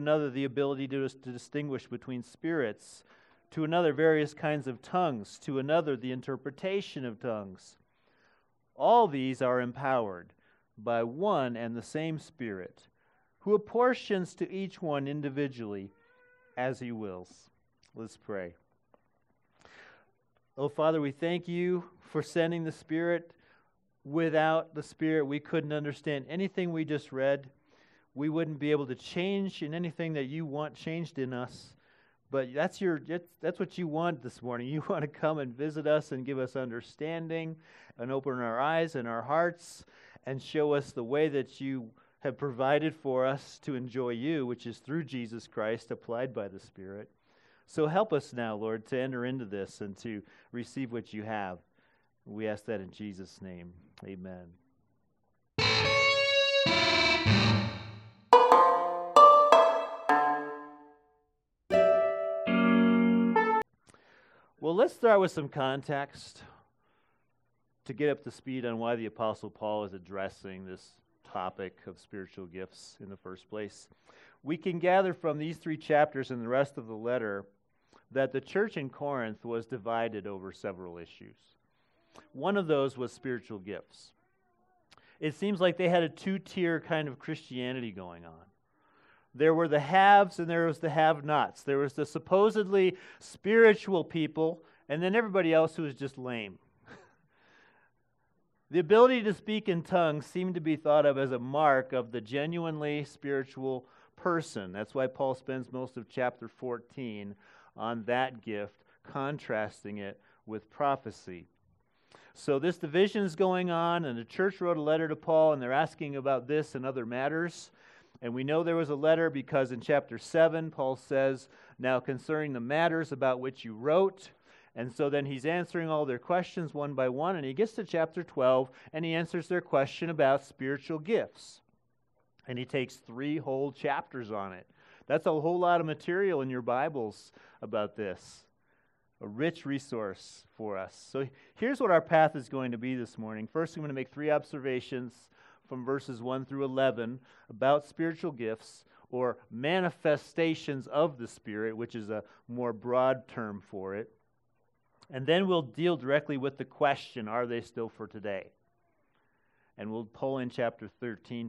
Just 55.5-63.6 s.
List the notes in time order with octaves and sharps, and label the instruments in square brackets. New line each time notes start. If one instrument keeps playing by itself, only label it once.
[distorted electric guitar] A4 B4
C#5
E4 F4
A2 G3
[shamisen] B4
F3
D5
E5
D3
[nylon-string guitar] G4 D5 E5
[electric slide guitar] F#3 A#3 C#4
[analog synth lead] A4